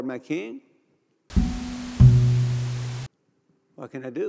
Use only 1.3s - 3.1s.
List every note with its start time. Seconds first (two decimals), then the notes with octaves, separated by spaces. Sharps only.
1.36 B3
2.00 B2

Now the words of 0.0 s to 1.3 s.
my king,